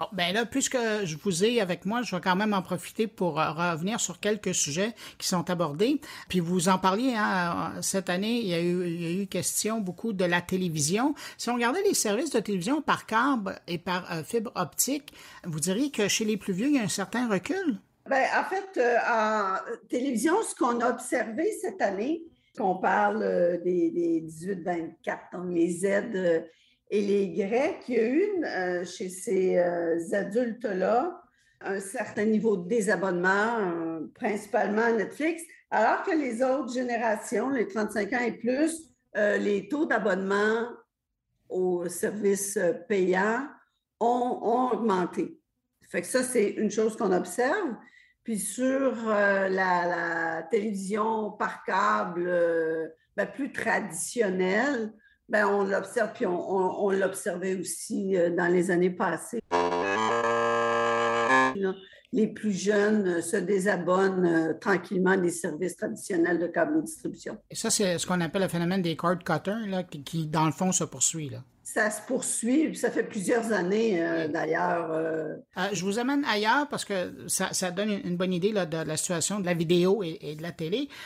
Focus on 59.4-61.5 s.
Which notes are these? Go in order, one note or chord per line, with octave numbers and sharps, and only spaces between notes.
F2
F2
G2
A2
A#2
A#2
C3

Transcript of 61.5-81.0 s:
Là. Les plus jeunes euh, se désabonnent euh, tranquillement des services traditionnels de câble distribution. Et ça, c'est ce qu'on appelle le phénomène des cord cutters, là, qui, dans le fond, se poursuit. Là. Ça se poursuit, ça fait plusieurs années d'ailleurs. je vous amène ailleurs parce que ça, ça donne une, bonne idée là, de la situation de la vidéo et, et de la télé.